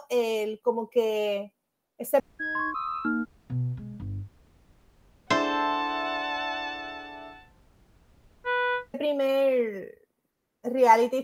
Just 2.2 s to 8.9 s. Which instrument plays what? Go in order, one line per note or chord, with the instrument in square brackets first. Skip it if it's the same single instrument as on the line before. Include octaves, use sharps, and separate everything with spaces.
[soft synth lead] D#4 [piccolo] G#6
[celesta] C6 C#6
[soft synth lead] D#6 [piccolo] E6
[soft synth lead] A#3 [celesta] D#4 F6
[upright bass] B2
G#3
G1
[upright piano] D4 E4 G#4 [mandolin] A4 [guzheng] C5 [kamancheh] F#5 A5
[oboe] B4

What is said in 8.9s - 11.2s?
primer reality